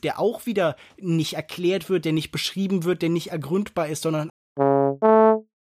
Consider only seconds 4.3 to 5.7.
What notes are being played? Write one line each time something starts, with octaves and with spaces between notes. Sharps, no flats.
C#3
A3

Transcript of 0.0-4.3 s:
der auch wieder nicht erklärt wird, der nicht beschrieben wird, der nicht ergründbar ist, sondern